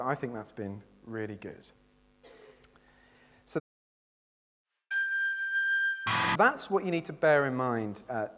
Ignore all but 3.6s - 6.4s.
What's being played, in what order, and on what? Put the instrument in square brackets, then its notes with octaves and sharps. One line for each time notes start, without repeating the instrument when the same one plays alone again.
[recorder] G6
[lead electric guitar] F2 A2